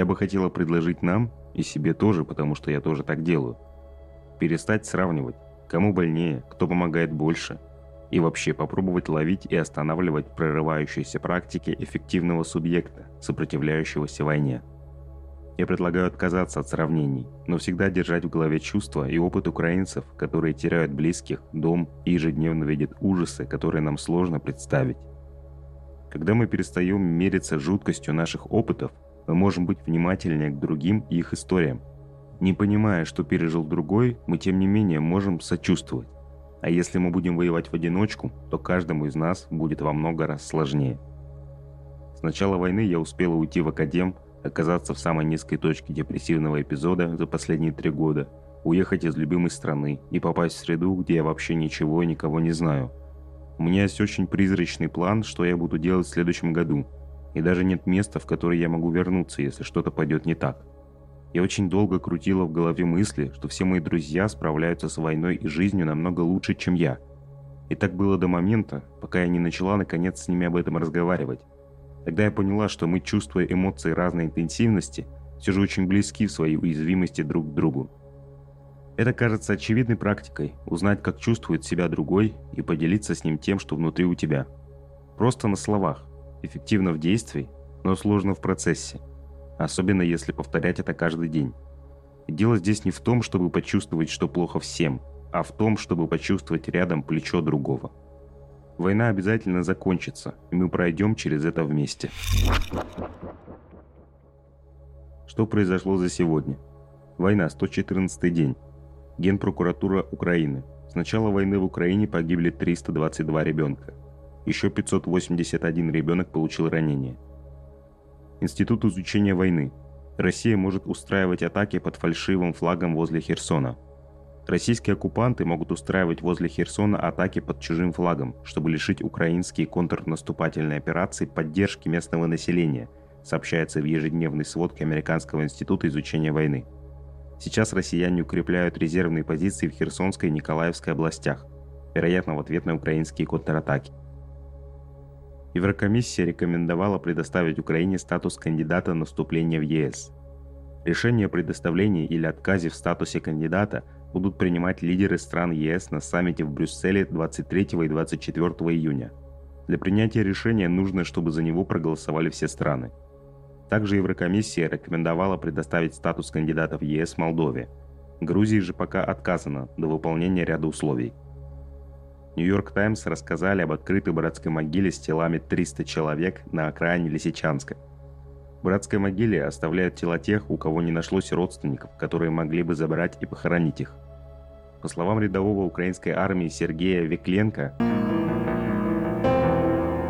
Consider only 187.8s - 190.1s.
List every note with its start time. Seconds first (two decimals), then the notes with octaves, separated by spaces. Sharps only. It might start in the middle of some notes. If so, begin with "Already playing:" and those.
Already playing: A#1 A#3
187.90 G#2
188.09 E3
188.28 A#1
188.47 A#1
188.66 G#2
188.85 E3
189.04 A#1
189.24 E1 C4
189.43 E2
189.62 E3
189.81 E1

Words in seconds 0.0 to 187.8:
бы хотела предложить нам, и себе тоже, потому что я тоже так делаю, перестать сравнивать, кому больнее, кто помогает больше, и вообще попробовать ловить и останавливать прорывающиеся практики эффективного субъекта, сопротивляющегося войне. Я предлагаю отказаться от сравнений, но всегда держать в голове чувства и опыт украинцев, которые теряют близких, дом и ежедневно видят ужасы, которые нам сложно представить. Когда мы перестаем мериться жуткостью наших опытов, мы можем быть внимательнее к другим и их историям. Не понимая, что пережил другой, мы тем не менее можем сочувствовать. А если мы будем воевать в одиночку, то каждому из нас будет во много раз сложнее. С начала войны я успела уйти в академ, оказаться в самой низкой точке депрессивного эпизода за последние три года, уехать из любимой страны и попасть в среду, где я вообще ничего и никого не знаю– у меня есть очень призрачный план, что я буду делать в следующем году. И даже нет места, в которое я могу вернуться, если что-то пойдет не так. Я очень долго крутила в голове мысли, что все мои друзья справляются с войной и жизнью намного лучше, чем я. И так было до момента, пока я не начала наконец с ними об этом разговаривать. Тогда я поняла, что мы, чувствуя эмоции разной интенсивности, все же очень близки в своей уязвимости друг к другу. Это кажется очевидной практикой– узнать, как чувствует себя другой и поделиться с ним тем, что внутри у тебя. Просто на словах, эффективно в действии, но сложно в процессе. Особенно если повторять это каждый день. Дело здесь не в том, чтобы почувствовать, что плохо всем, а в том, чтобы почувствовать рядом плечо другого. Война обязательно закончится, и мы пройдем через это вместе. Что произошло за сегодня? Война, 114 день. Генпрокуратура Украины. С начала войны в Украине погибли 322 ребенка. Еще 581 ребенок получил ранения. Институт изучения войны. Россия может устраивать атаки под фальшивым флагом возле Херсона. Российские оккупанты могут устраивать возле Херсона атаки под чужим флагом, чтобы лишить украинские контрнаступательные операции поддержки местного населения, сообщается в ежедневной сводке Американского института изучения войны. Сейчас россияне укрепляют резервные позиции в Херсонской и Николаевской областях, вероятно, в ответ на украинские контратаки. Еврокомиссия рекомендовала предоставить Украине статус кандидата на вступление в ЕС. Решение о предоставлении или отказе в статусе кандидата будут принимать лидеры стран ЕС на саммите в Брюсселе 23 и 24 июня. Для принятия решения нужно, чтобы за него проголосовали все страны– также Еврокомиссия рекомендовала предоставить статус кандидата в ЕС Молдове. Грузии же пока отказано до выполнения ряда условий. Нью-Йорк Таймс рассказали об открытой братской могиле с телами 300 человек на окраине Лисичанска. В братской могиле оставляют тела тех, у кого не нашлось родственников, которые могли бы забрать и похоронить их. По словам рядового украинской армии Сергея Векленко,